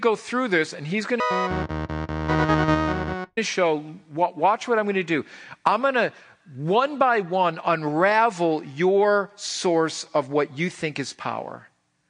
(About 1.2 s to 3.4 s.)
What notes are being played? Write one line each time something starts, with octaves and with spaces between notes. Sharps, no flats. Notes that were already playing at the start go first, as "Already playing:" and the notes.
Already playing: B4 D#5
F#3
D#2
D#2
D#2
D#2
D#3 F#4 B4
F#4 B4
D#2 D#4 G#4
F#4
D#2 D#4
F#3
F#3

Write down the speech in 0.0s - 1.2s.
go through this and he's going